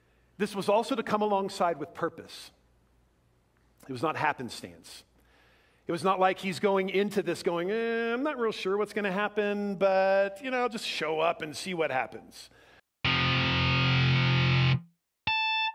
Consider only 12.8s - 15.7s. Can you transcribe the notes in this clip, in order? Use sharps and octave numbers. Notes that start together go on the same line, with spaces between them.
C3 F3
A5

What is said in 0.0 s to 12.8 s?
this was also to come alongside with purpose. It was not happenstance. It was not like he's going into this going, eh, I'm not real sure what's going to happen, but, you know, I'll just show up and see what happens.